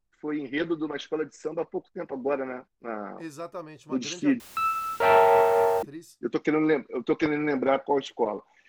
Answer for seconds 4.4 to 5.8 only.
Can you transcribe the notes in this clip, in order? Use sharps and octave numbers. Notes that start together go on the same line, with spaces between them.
E6
A#4 C#5 E5 G5 A5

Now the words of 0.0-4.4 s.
foi enredo de uma escola de samba há pouco tempo agora, né? Na, Exatamente, uma grande desfile.